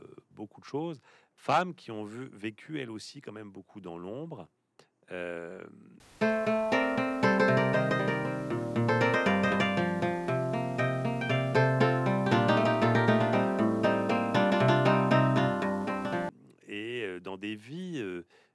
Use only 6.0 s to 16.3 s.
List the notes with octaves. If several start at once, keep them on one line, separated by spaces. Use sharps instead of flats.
A3 A4 C5
A3
C4 A#4 D5
C4
G3 A4 C5
A4 C5
C3
A#4 D5
D#3 C5 D#5
C5 D#5
G3
A#4 D5
C4
A#2
A#2
A4 C5
C4 A#4 D5
C5 D#5
G2 D5 F5
C5 D#5
G2
D5 F5
F3
F3
C3
A#3
C3 D#5 G5
A#3
G5
C3 D5 F5
C3 A4 C5
C4 F4 A4
G3
G4
A#2 D4 F4
D#4 G4
A3
D#4 G4
A#2 F4 A4
G4 A#4
A3 D#4 G4
D4 F4
G3 C4 D#4
A2
G3 C4 D#4
A#3 C4
G3 D4 F4
D4 F4
C3
D4 F4
G3 C4 D#4
C3 C4 D#4
G2 D4 F4
G2
G2 C4
D4
F3